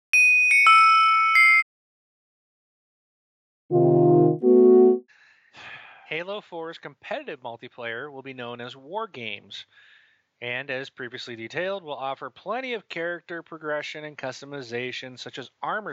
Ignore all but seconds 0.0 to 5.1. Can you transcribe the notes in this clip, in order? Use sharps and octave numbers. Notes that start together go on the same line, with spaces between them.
D#7
C#7
E6
C7
C3 D#3 F4
A3 B3 F#4